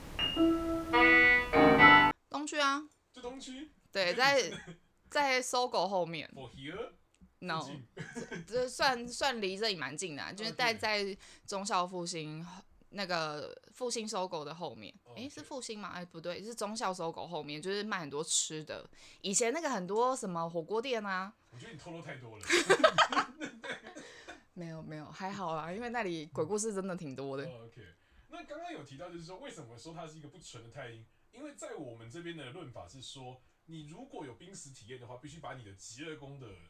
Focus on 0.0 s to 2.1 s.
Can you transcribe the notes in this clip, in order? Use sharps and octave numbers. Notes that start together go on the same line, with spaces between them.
F7
E4
B3
A1 D2 D#3 C#7
G1 B3 A5 E6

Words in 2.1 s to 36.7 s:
东区啊。就东区。对，在 在 SOGO 后面。For here? No，这算算离这里蛮近的，啊，就是在在中校复兴。那个复兴 SOGO 的后面，哎、欸，是复兴吗？哎、欸，不对，是中孝 SOGO 后面，就是卖很多吃的。以前那个很多什么火锅店啊。我觉得你透露太多了。没有没有，还好啦，因为那里鬼故事真的挺多的。Oh, OK，那刚刚有提到，就是说为什么说它是一个不纯的太阴？因为在我们这边的论法是说，你如果有濒死体验的话，必须把你的极恶宫的